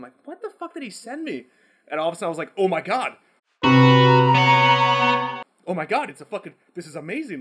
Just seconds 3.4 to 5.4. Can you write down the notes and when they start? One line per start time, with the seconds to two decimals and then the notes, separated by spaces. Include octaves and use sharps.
3.64 C3 F#4 B4 A#5
4.35 B3 C#5 F#5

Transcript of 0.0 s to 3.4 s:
I'm like, "What the fuck did he send me?" And all of a sudden, I was like, "Oh my god,